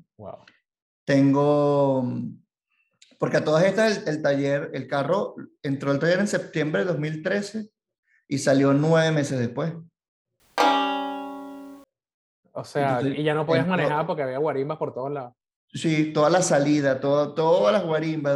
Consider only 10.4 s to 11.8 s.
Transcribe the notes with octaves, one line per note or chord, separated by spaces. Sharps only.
G3 C#4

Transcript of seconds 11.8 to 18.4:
O sea, Entonces, y ya no podías manejar porque había guarimbas por todos lados. Sí, toda la salida, todo, todas las guarimbas.